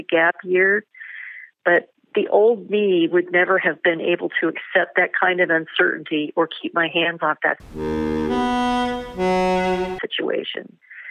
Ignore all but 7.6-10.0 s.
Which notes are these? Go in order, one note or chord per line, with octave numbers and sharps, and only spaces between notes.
D#2
B3
F#3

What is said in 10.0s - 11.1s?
situation.